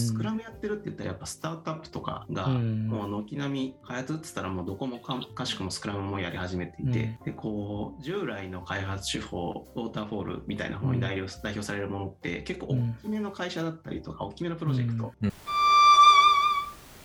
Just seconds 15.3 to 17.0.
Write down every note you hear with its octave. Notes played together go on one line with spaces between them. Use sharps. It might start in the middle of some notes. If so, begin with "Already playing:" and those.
D6